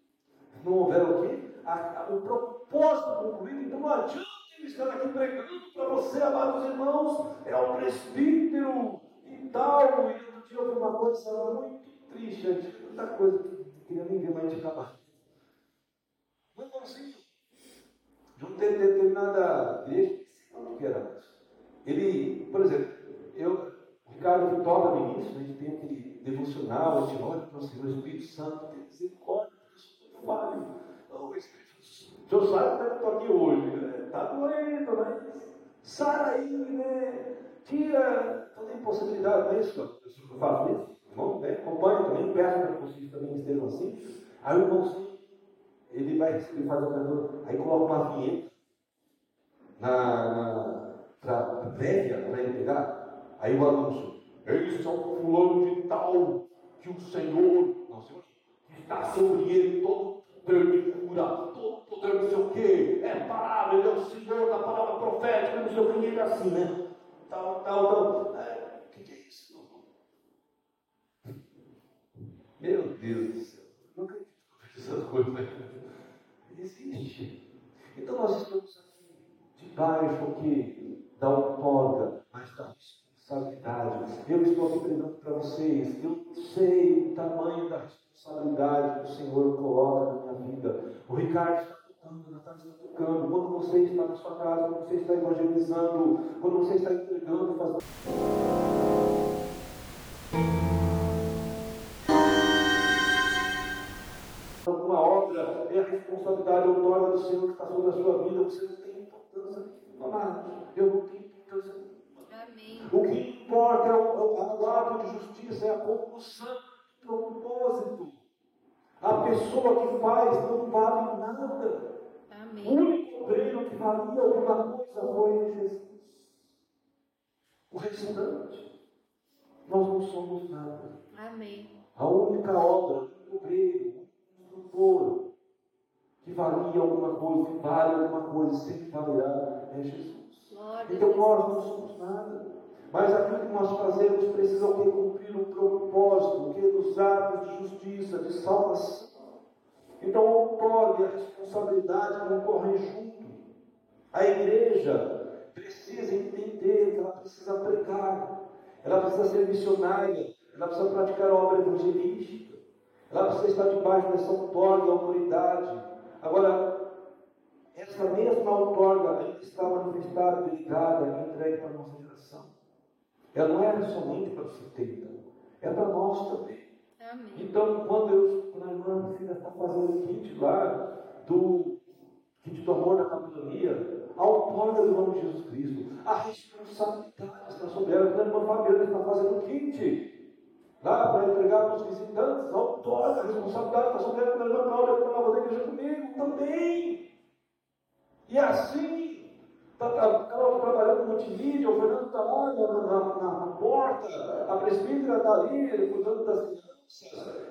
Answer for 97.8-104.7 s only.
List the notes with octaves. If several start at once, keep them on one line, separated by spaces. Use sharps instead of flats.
D#2 G#2 C#3 F3 B3 C4
F2 E3 A3 A#4
G2 G3 D#4 F#4 C6 G6 A#6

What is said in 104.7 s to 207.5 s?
alguma obra, é a responsabilidade outorga do Senhor que está sobre a sua vida. Você não nenhuma, Eu não tenho importância. O que importa é o, é o, o ato de justiça, é a conclusão do propósito. A pessoa que faz não vale nada. Amém. O único obreiro que valia alguma coisa foi Jesus. O restante, nós não somos nada. Amém. A única obra, o obreiro, o instrutor, que valia alguma coisa, que vale alguma coisa, sempre valerá, é Jesus. Glória então nós não somos nada. Mas aquilo que nós fazemos precisa cumprir um propósito, que é dos atos de justiça, de salvação. Então o autor e a responsabilidade concorrem junto. A igreja precisa entender que ela precisa pregar, ela precisa ser missionária, ela precisa praticar a obra evangelística, ela precisa estar debaixo dessa outorga e autoridade. Agora, essa mesma outorga ainda está manifestada, delicada e entregue para a nossa geração. Ela não é somente para os 70, é para nós também. Amém. Então, quando, eu, quando a irmã filha está fazendo o kit lá, do kit do amor da capelania, a autora do nome de Jesus Cristo, a responsabilidade está sobre ela. Quando a irmã Fabiana está fazendo o kit, lá para entregar para os visitantes, a autora, a responsabilidade está sobre ela. Quando a irmã Cláudia está na igreja comigo também. E assim Está tá, trabalhando no multimídia, o Fernando está lá na, na, na, porta, a presbítera está ali cuidando das crianças.